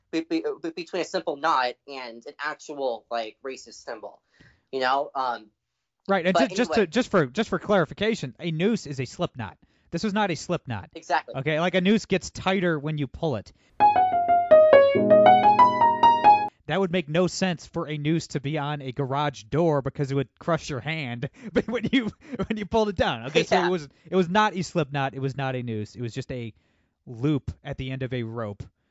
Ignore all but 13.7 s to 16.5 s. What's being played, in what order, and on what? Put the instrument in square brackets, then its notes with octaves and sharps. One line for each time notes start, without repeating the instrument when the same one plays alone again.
[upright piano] G#5
F#5
F5
F5
D#5
C#5
B2 G#3 D#4
D#5
F#5
G#5
B5
A#5
A#5
G#5